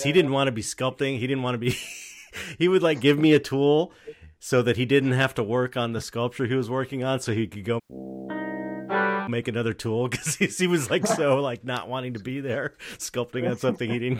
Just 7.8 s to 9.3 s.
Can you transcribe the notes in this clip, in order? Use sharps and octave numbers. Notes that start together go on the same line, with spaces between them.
C2
D#4
F#3 G3 A4 B4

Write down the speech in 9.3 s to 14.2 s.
make another tool because he, he was like so like not wanting to be there sculpting on something he didn't